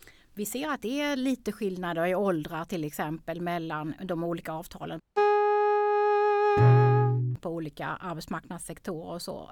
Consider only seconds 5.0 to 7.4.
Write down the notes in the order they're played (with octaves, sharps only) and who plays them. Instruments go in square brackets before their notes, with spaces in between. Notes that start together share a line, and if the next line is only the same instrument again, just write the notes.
[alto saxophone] G#4
[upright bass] B2 D4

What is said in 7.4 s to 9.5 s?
på olika arbetsmarknadssektorer och så.